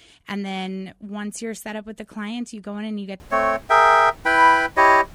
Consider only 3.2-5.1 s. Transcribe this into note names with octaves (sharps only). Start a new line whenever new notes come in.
A3 C4 C#5
G#4 A#4 E5 G5
E4 B4 G5 B5
E4 G4 C#5 D#5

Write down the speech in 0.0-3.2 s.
And then once you're set up with the client, you go in and you get